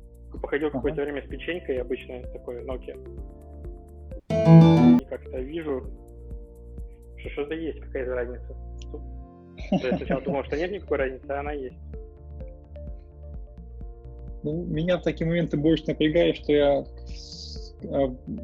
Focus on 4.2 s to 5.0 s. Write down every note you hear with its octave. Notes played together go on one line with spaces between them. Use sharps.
A3
E3
D4
B2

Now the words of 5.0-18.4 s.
И как-то вижу, что что-то есть, какая-то разница. Я сначала думал, что нет никакой разницы, а она есть. Ну, меня в такие моменты больше напрягает, что я а,